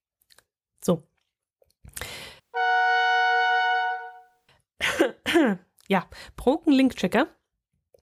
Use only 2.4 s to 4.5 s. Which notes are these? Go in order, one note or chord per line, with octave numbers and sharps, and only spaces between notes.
A#4 F#5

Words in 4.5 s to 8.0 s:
ja, Broken Link Checker